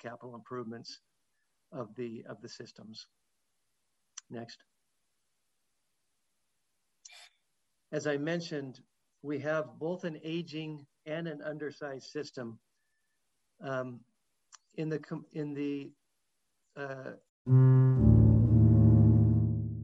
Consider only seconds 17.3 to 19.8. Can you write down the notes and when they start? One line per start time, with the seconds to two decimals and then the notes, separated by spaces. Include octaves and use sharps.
17.49 C3
17.98 A1 D2
18.47 D#2 A2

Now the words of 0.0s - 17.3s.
capital improvements of the of the systems. Next. As I mentioned, we have both an aging and an undersized system. Um, in the in the uh,